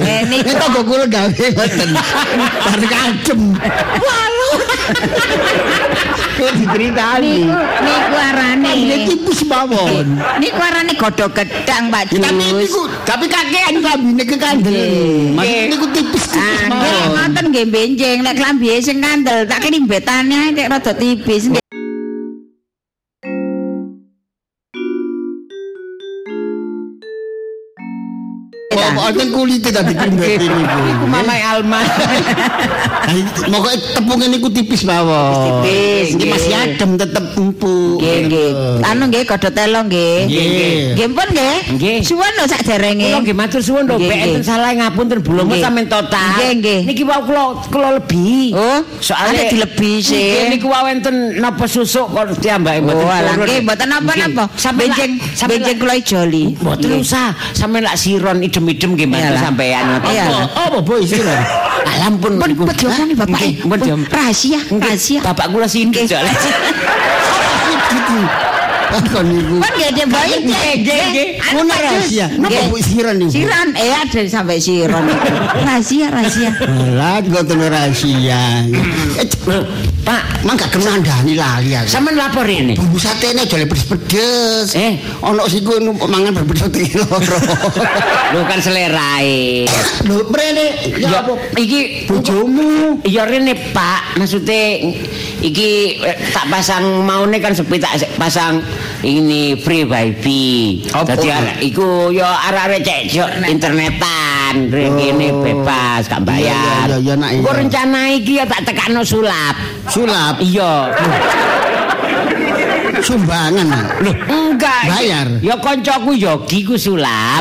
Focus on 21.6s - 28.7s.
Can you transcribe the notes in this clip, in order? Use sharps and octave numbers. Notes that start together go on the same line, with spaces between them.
A#3 D4 F#4 G#4
G3 A#3 C#4 F4 C5
B3 D4 F4 F#4
G4
F#4
G4
A3 D4 F4 G#4
A4
F#3 A#3 C#4
A#4